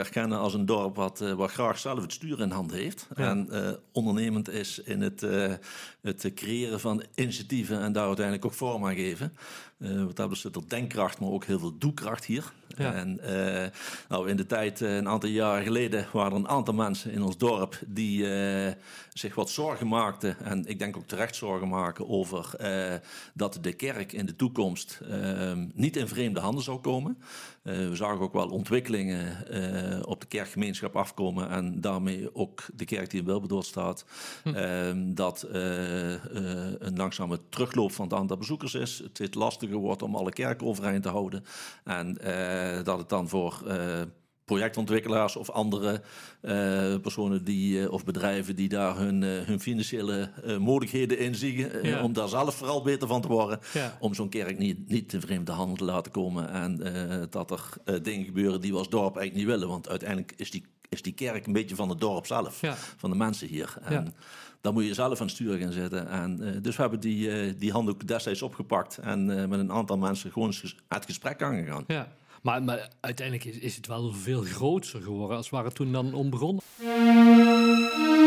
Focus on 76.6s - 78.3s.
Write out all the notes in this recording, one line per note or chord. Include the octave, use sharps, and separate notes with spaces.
A#3
E6
D#4